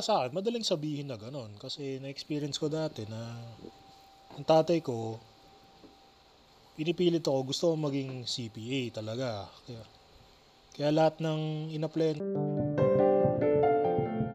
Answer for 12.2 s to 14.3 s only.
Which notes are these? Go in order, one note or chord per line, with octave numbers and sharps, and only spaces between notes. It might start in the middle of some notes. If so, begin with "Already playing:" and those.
Already playing: G3
D3
D4
G3 C5
D4 G4
F3
D4 A4
D4 F5
F3 G5
A3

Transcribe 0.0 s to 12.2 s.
sa akin, madaling sabihin na ganon. Kasi na-experience ko dati na ang tatay ko, pinipilit ako, gusto ko maging CPA talaga. Kaya, kaya lahat ng in-applyan